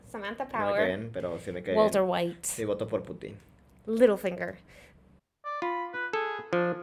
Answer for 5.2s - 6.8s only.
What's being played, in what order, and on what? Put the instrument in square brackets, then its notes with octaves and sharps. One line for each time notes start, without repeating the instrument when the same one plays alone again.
[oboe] D5
[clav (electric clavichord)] F4 [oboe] B5
[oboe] B4
[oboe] G#4 [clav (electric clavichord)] A4
[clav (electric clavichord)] F3 [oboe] D4